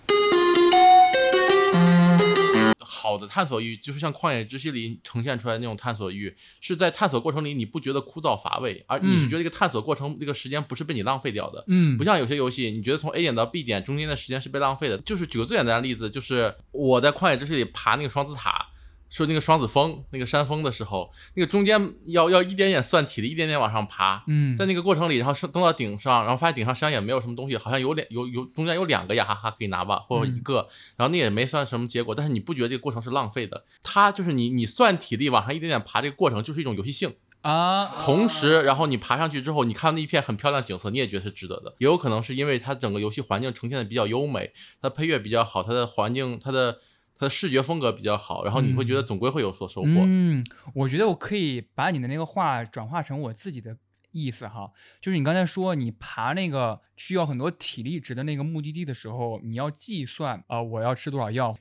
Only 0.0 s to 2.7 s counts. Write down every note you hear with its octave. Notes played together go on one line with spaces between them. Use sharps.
G#4
F4
F4
F#5
C5
F#4
G4
F3
G#4
G4
A2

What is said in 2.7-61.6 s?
好的探索欲就是像旷野之息里呈现出来那种探索欲，是在探索过程里你不觉得枯燥乏味，而你是觉得这个探索过程这个时间不是被你浪费掉的。嗯，不像有些游戏，你觉得从 A 点到 B 点中间的时间是被浪费的。就是举个最简单的例子，就是我在旷野之息里爬那个双子塔。说那个双子峰那个山峰的时候，那个中间要要一点点算体力，一点点往上爬。嗯，在那个过程里，然后升登到顶上，然后发现顶上实际上也没有什么东西，好像有两有有中间有两个雅哈哈可以拿吧，或者一个，然后那也没算什么结果。但是你不觉得这个过程是浪费的？它就是你你算体力往上一点点爬这个过程就是一种游戏性啊。同时，然后你爬上去之后，你看到那一片很漂亮景色，你也觉得是值得的。也有可能是因为它整个游戏环境呈现的比较优美，它配乐比较好，它的环境它的。它的视觉风格比较好，然后你会觉得总归会有所收获。嗯，我觉得我可以把你的那个话转化成我自己的意思哈，就是你刚才说你爬那个需要很多体力值的那个目的地的时候，你要计算啊，我要吃多少药。